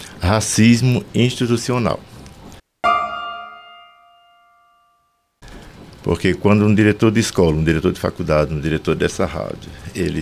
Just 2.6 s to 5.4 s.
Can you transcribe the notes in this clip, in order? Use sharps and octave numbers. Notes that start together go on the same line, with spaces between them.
F5 D6 D#6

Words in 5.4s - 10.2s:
Porque quando um diretor de escola, um diretor de faculdade, um diretor dessa rádio, ele